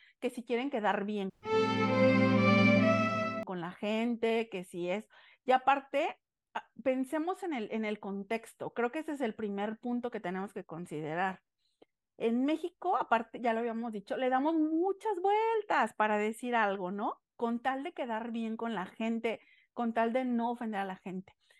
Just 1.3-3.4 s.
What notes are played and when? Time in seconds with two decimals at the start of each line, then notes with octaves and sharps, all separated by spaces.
1.47 A2 G3 C4 A4
1.92 C5
2.38 D5
2.81 E5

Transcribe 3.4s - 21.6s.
con la gente, que si es. Y aparte, ah, pensemos en el, en el contexto. Creo que ese es el primer punto que tenemos que considerar. En México, aparte, ya lo habíamos dicho, le damos muchas vueltas para decir algo, ¿no? Con tal de quedar bien con la gente, con tal de no ofender a la gente.